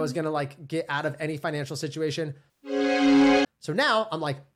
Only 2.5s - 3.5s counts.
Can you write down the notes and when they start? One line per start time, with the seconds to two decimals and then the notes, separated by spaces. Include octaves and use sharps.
2.62 C#4 G#4 C5 F#5 G#5